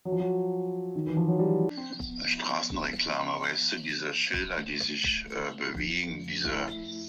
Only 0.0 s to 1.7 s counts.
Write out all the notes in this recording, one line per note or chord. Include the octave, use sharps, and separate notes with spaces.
F#3
F3
F#3
D#3
E3
F3
F#3
G3